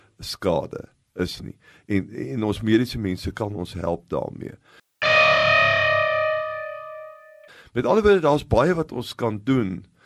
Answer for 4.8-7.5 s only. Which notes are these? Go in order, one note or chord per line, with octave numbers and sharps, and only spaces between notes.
D5 D#5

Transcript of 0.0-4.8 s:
skade is nie. En en ons mediese mense kan ons help daarmee.